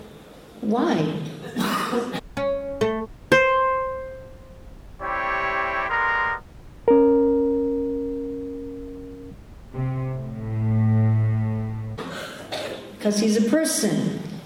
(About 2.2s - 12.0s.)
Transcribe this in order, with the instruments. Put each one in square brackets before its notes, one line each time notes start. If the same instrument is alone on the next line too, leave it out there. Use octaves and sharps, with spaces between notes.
[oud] C#4
A3
[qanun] C5
[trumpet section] G3 A3 C4 E4 G4 C#5
G3 G#3 B3 A#4 A#5 C6
[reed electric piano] C#4 A#4
[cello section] C3
A2